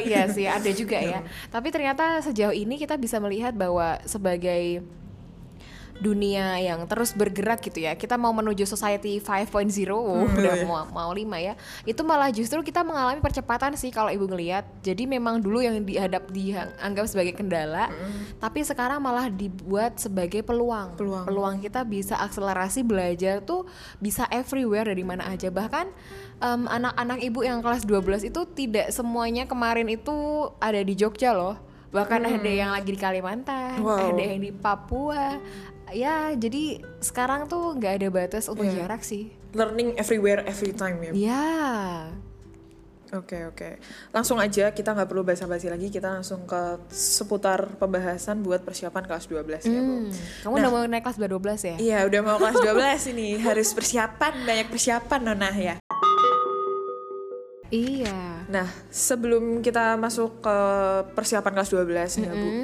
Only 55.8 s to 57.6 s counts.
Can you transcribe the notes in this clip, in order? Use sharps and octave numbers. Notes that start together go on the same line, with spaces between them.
C#6
G4 D#6
D#6
B4
D#6
G4
G4
B4
G4
B4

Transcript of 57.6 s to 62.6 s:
Iya. Nah sebelum kita masuk ke persiapan kelas 12 ya Bu,